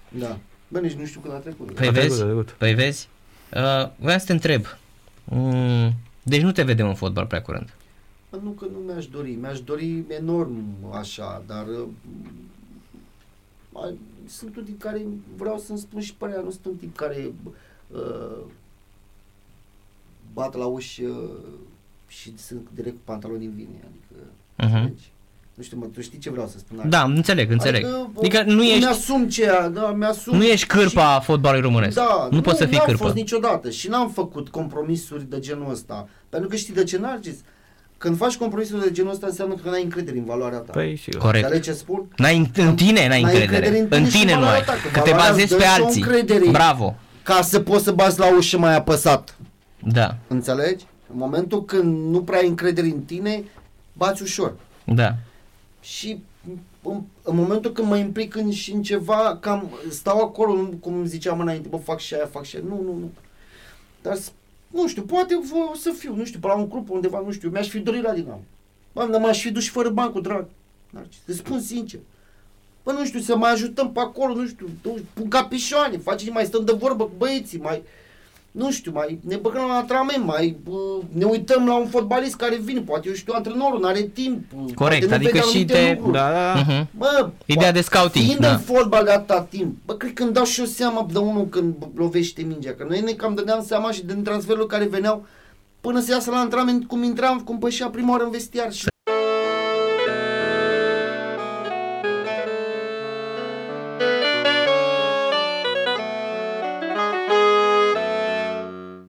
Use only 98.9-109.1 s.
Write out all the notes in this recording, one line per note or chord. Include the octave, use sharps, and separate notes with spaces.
A3 C#4 A4
E2
E2
B4
B2 A3 A4
E2
D4
B2
G#3 A3 G#4
G#4
B2 F#4
A2 G#3 G#4
A3 A4
G#3 B4
A3 A4
C#3
C#3
B3
D3
A3 B3 B4
D4 D5
B2
D4 D5
D3 C#4 C#5
G#3
F#3 D4 D5
B2 B4
C#5
B3 B4
G#4
A3 B3 A4
F#3
D4 F#4
E4
F#4
G#3 D4 G#4
F#4
G#3 B3 G#4
B3
F#2 A3 A4
F#2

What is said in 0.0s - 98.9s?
Da. Bă, nici nu știu când a trecut. păi A vezi, trecut, a trecut. păi vezi, uh, vreau să te întreb, mm, deci nu te vedem în fotbal prea curând. Bă, Nu că nu mi-aș dori, mi-aș dori enorm așa, dar uh, mai- sunt un tip care vreau să-mi spun și părerea, nu sunt un tip care uh, bat la uși uh, și sunt direct cu pantaloni în vine, adică, Mhm. înțelegi? Nu știu, mă, tu știi ce vreau să spun? Da, înțeleg, înțeleg. Adică, Adică nu ești, Mi-asum ce, da, mi-asum. nu ești cârpa fotbalului românesc. Da, nu poți să fii n-am cârpă. fost niciodată și n-am făcut compromisuri de genul ăsta. Pentru că știi de ce, Narcis? Când faci compromisuri de genul ăsta înseamnă că n-ai încredere în valoarea ta. Păi și eu. Corect. Înțelegi ce spun? N-ai, în tine n-ai încredere. încredere În și tine nu ai. valoarea ta, că Că te valoarea bazezi îți pe dă și o alții. încredere. Bravo. Ca să poți să bați la ușă mai apăsat. Da, Înțelegi? În momentul când nu prea ai încredere în tine, bați ușor. da. Și în, în momentul când mă implic în, și în ceva, cam stau acolo, nu- cum ziceam înainte, bă, fac și aia, fac și aia. Nu, nu, nu. Dar, s- nu știu, poate vă, să fiu, nu știu, pe la un club undeva, nu știu, mi-aș fi dorit la Dinamo. Bă, dar m-aș fi dus și fără bani cu drag. Narcis, Îți spun sincer. Bă, nu știu, să mai ajutăm pe acolo, nu știu, nu știu, pun capișoane, facem, mai stăm de vorbă cu băieții, mai, nu știu, mai ne băgăm la antrenament, mai bă, ne uităm la un fotbalist care vine, poate eu știu, antrenorul nu are timp. Corect, poate nu adică vede și anumite te- lucruri. Da, da, da. Mhm. Bă, Ideea bă, de scouting, Fiind da. în fotbal de atâta timp, bă, cred că îmi dau și eu seama de unul când lovește mingea, că noi ne cam dădeam seama și din transferurile care veneau până să iasă la antrenament, cum intram, cum pășea prima oară în vestiar și Să